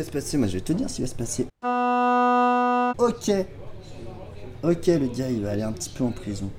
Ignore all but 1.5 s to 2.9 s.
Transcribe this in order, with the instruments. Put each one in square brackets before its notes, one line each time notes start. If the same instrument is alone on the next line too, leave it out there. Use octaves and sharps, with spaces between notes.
[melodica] B3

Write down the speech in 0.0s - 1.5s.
va se passer? Moi, je vais te dire ce qui va se passer.